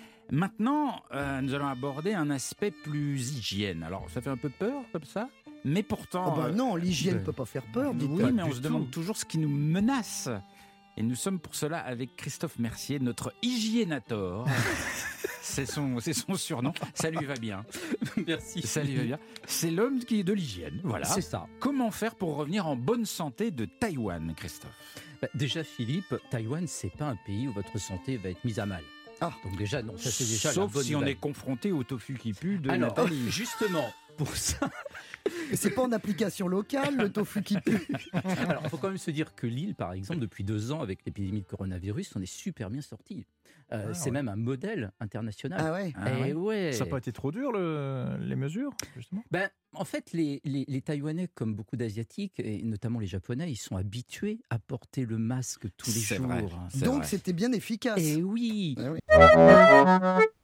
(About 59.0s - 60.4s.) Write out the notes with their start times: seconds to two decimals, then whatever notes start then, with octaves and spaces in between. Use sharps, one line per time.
59.11 E2 D#5
59.20 E5
59.29 E2 D#5
59.47 F#3 D#5
59.59 E5
59.65 C#3
59.71 D#5
59.83 F#3
60.00 F#3
60.18 A4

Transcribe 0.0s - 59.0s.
Maintenant, euh, nous allons aborder un aspect plus hygiène. Alors, ça fait un peu peur comme ça, mais pourtant. Oh bah non, l'hygiène ben, peut pas faire peur, dites oui, mais on se demande toujours ce qui nous menace. Et nous sommes pour cela avec Christophe Mercier, notre hygiénator. c'est son, c'est son surnom. Ça lui va bien. Merci. Ça lui va bien. C'est l'homme qui est de l'hygiène. Voilà. C'est ça. Comment faire pour revenir en bonne santé de Taïwan, Christophe? Bah, déjà, Philippe, Taïwan, c'est pas un pays où votre santé va être mise à mal. Ah. Donc déjà, non, ça c'est déjà la Sauf bonne si on est confronté au tofu qui pue de Alors, Nathalie. justement, pour ça, Et C'est pas en application locale, le tofu qui pue. alors il faut quand même se dire que l'île, par exemple, depuis deux ans, avec l'épidémie de coronavirus, on est super bien sorti. Euh, Ah, c'est ouais. même un modèle international. Ah ouais Ah Eh ouais. Ça n'a pas été trop dur, le- les mesures, justement? Ben, en fait, les, les, les Taïwanais, comme beaucoup d'Asiatiques, et notamment les Japonais, ils sont habitués à porter le masque tous les jours. vrai. Donc c'était bien efficace. Et oui, Ah oui.